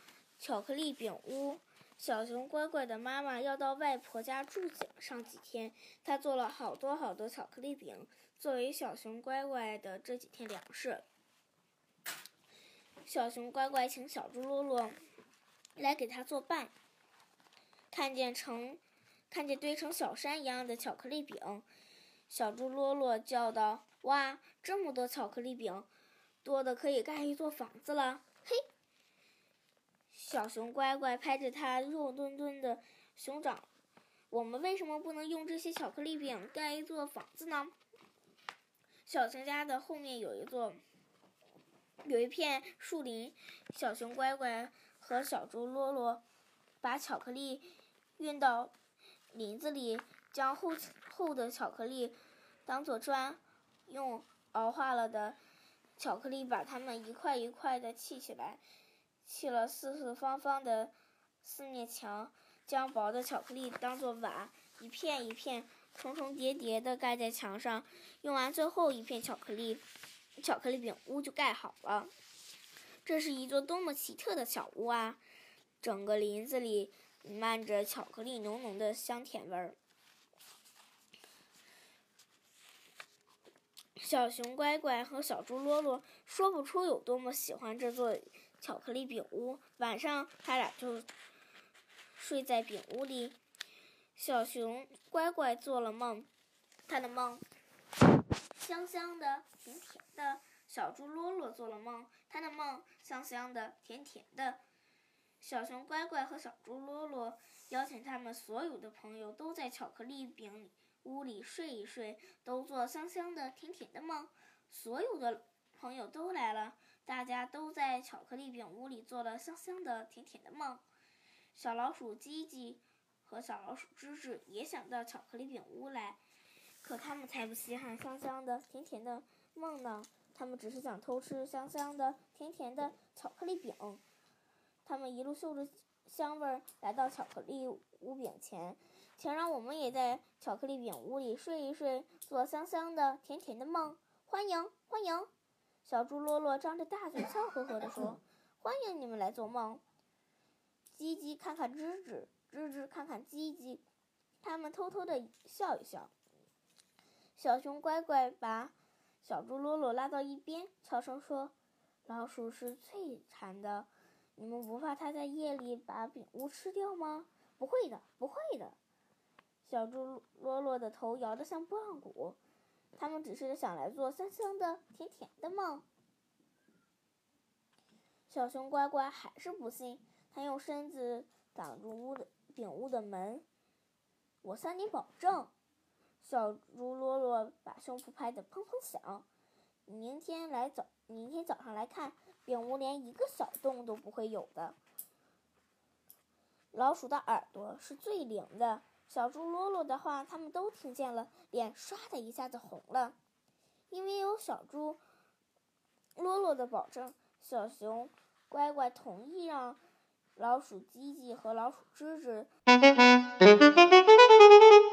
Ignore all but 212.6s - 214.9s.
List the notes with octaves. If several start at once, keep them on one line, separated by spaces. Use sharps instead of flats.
B3
C#4
B3
F#3
G#3
D4
F4
F#4
A4
B4
A4
G#4
G#4
A4
G#4